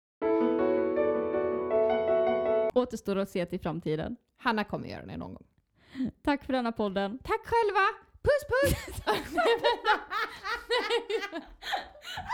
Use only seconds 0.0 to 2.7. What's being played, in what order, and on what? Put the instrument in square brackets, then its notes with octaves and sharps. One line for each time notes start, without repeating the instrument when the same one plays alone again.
[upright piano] E4 [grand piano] A4
[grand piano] B3
[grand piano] F#4 [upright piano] C#5
[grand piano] B3
[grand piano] A4 [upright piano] D5
[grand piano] B3
[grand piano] F#4 [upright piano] D5
[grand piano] B3
[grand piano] A4 [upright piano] E5
[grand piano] B3 [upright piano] F#5
[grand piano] F#4 [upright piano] E5
[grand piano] B3 [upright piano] F#5
[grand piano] A4 [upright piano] E5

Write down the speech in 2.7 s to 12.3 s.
Återstår att se till framtiden. Hanna kommer göra det någon gång. Tack för denna podden. Tack själva! Puss puss!